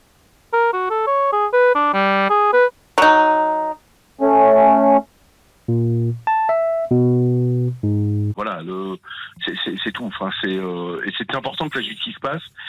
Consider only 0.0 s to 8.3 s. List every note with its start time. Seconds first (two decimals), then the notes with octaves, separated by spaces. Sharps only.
0.53 A#4
0.73 F#4
0.90 A4
1.07 C#5
1.32 G#4
1.53 B4
1.75 D4
1.93 G3
2.30 G#4
2.53 B4
2.98 F#3 D#4
4.21 A3 C#4
5.68 A#2
6.27 A5
6.49 E5
6.91 B2
7.83 G#2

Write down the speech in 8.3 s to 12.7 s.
Voilà, c'est tout. Enfin, c'est euh, et c'est important que la justice passe